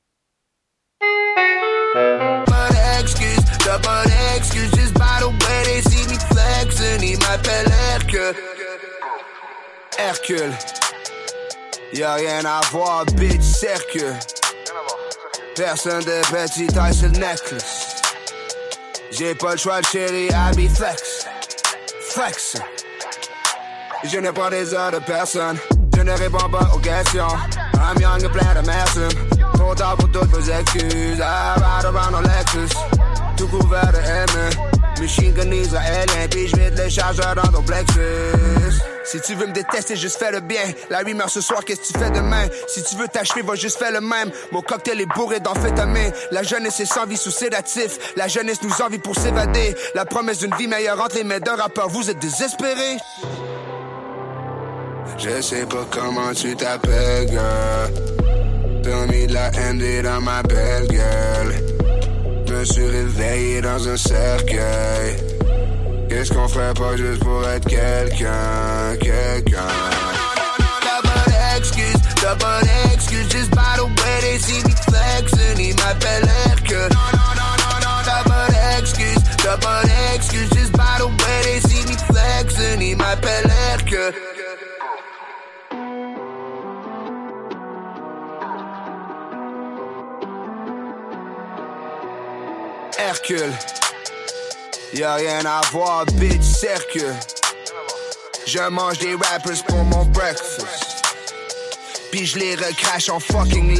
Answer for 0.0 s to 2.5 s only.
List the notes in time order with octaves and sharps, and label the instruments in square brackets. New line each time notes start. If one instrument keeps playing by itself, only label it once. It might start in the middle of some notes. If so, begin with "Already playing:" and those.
[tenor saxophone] G#4
F#4
A4
B2
C4